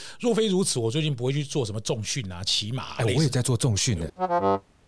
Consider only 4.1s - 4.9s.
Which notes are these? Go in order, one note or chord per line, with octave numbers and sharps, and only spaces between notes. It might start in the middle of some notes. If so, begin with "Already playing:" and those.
F#3
F3
G2